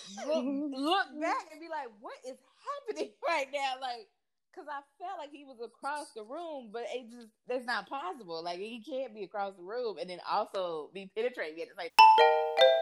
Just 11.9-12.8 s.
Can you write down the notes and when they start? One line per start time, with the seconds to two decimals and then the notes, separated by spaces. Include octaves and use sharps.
11.99 A5 B5
12.18 A#4 D#5 G5
12.57 C5 E5 G5